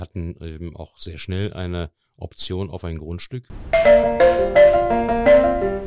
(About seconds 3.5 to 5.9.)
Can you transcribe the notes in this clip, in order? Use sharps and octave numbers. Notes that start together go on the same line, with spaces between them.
E5
A#3 D5
A#3
F4 C5
G3
F4 D5
F4
A#3
A#3
C4 D5
F4
G3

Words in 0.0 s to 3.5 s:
hatten eben auch sehr schnell eine Option auf ein Grundstück